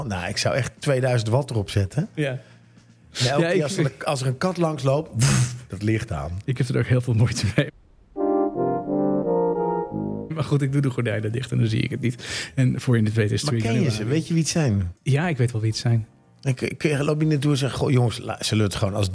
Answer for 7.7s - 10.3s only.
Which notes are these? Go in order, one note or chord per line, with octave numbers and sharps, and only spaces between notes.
G#3 D4 D#4 F4 G4
G2 C3 F3 D4 F4 A#4
D2 D3 G3 C4 D4
F3 D4 A#4
E3 F3 G#4 A#4
G#1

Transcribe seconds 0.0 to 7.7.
Nou, ik zou echt 2000 watt erop zetten. Ja. Ja, ik- als, er, als er een kat langs loopt, dat licht aan. Ik heb er ook heel veel moeite mee.